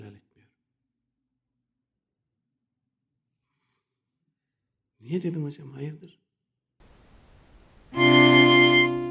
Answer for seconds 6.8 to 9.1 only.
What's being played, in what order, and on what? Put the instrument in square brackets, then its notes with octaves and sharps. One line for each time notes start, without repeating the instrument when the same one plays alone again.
[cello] C3 D4 [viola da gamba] F4 [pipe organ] C6